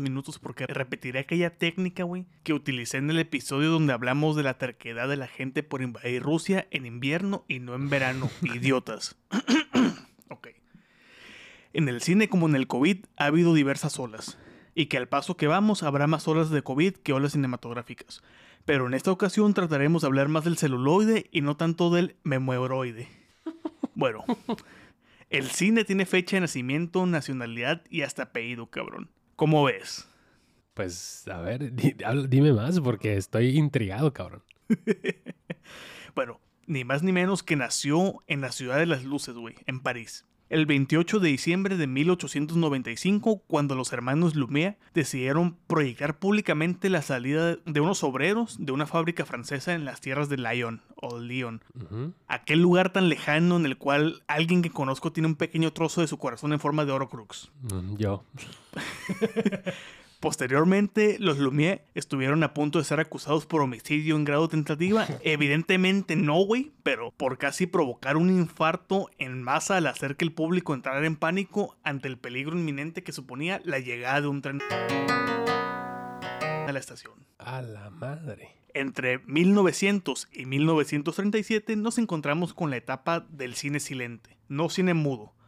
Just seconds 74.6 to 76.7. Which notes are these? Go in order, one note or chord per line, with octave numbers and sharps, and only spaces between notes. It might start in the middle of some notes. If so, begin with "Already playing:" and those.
Already playing: F#4 G#4
A#2 F#3
C#3 C#4
B3
A#3
B2 F#3 B3
B2 F#3
D#3 D#4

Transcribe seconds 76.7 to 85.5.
a la estación. A la madre. Entre 1900 y 1937 nos encontramos con la etapa del cine silente, no cine mudo